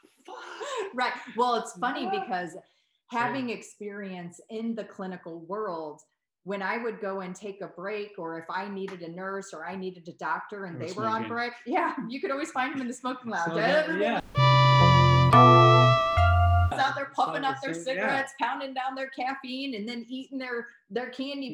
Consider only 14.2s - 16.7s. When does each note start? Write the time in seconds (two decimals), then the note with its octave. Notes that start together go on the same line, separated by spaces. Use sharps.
14.37 C3 D5 B5
14.80 F2 F3
15.33 B2 B3 F4 A4 E5 D6
16.17 F2 F5 F6